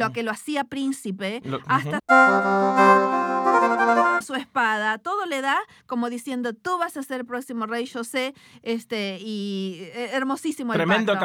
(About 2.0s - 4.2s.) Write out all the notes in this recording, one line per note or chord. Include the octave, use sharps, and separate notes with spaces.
C4 F5
G3
G3
C4
G3 C5
C4
F4
C4
F4 G4
A#4
A#3 C5
F5
A#3 G5
F5
F4 D5
F5